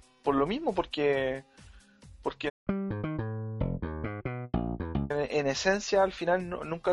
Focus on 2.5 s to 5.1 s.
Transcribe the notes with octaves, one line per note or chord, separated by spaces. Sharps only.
G3
G#2
D#3
A2
F1
D#2
G#2
B2
A#1
E2
C#2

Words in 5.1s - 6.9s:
en, en esencia al final no- nunca